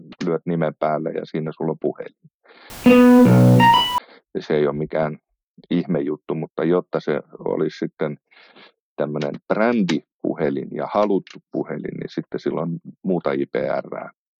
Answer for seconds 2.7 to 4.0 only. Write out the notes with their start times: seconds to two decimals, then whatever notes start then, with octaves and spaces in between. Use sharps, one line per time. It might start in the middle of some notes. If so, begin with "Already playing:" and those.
2.86 B3
3.25 B1
3.60 A#5
3.74 B5